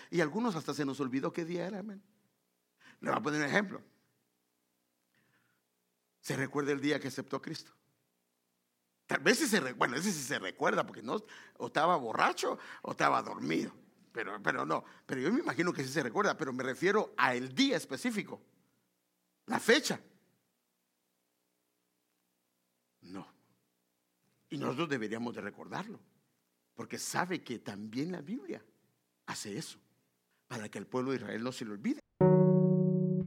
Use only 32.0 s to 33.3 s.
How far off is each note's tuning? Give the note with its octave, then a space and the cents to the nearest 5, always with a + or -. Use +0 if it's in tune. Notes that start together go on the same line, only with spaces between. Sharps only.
D#3 +0 F#3 +0